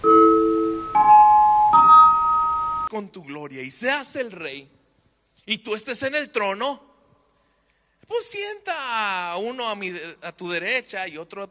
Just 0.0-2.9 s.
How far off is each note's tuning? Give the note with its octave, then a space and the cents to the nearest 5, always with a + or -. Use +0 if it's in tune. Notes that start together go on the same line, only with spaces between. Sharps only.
E4 +0 A4 +0 E6 -40
G#5 +30 C6 +0
A#5 +0 D#6 +25